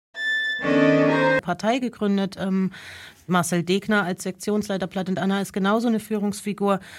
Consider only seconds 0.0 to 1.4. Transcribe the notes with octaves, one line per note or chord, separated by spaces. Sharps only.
A6
D#3 B3 C#4 D4 A4 D#5
C5 G#5 A#5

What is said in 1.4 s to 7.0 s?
Partei gegründet. Ähm, Marcel Degner als Sektionsleiter Platt und Anna ist genauso eine Führungsfigur